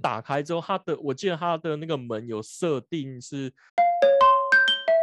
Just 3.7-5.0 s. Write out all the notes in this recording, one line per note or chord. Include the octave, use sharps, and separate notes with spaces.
F5
C#5
C6
G6
G7
E5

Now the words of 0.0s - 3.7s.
打开之后，它的我记得它的那个门有设定是